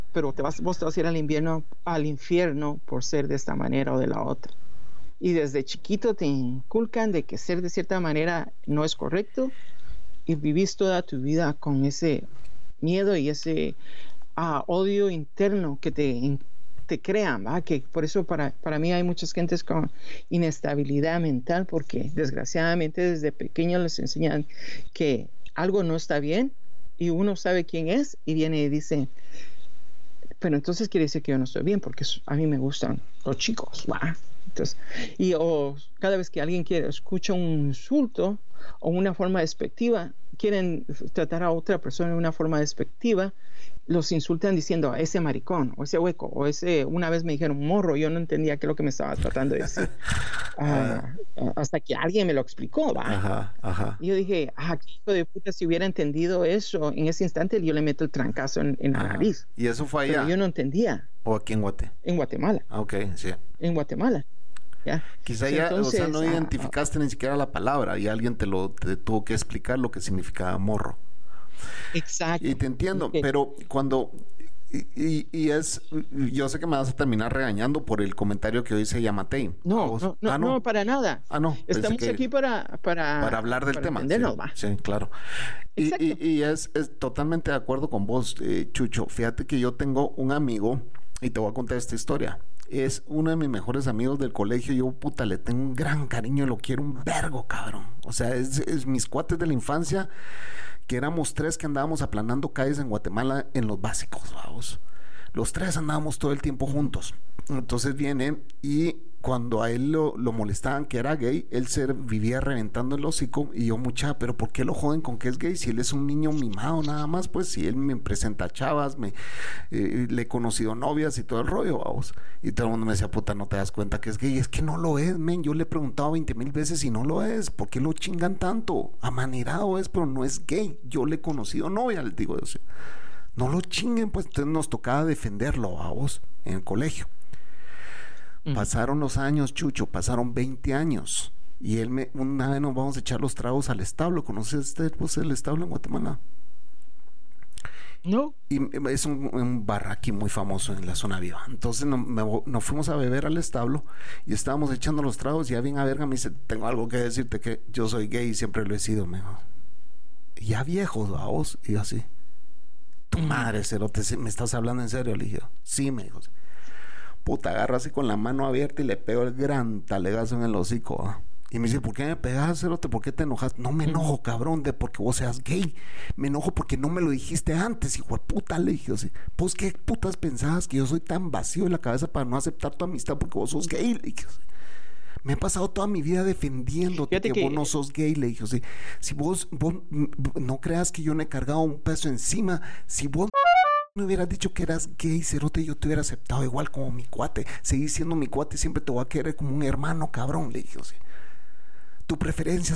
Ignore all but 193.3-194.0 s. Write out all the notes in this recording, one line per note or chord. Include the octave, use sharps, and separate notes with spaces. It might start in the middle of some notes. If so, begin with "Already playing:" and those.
C#5
F5
F#5
D5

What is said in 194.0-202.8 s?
me hubieras dicho que eras gay, cerote, yo te hubiera aceptado igual como mi cuate. Seguís siendo mi cuate, siempre te voy a querer como un hermano, cabrón, le dije. Tu preferencia